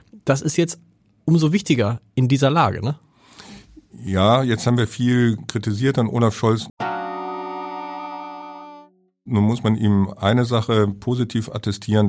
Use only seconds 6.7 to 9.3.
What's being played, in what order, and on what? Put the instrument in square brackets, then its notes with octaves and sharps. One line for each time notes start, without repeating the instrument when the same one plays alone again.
[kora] F#3 C#4 [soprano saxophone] D4 [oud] F#4 F5 [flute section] F#5 A#5 D#6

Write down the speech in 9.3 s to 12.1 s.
Nun muss man ihm eine Sache positiv attestieren.